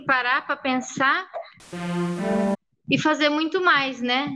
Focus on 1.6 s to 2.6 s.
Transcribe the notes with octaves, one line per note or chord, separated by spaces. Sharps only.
F3
G3 A3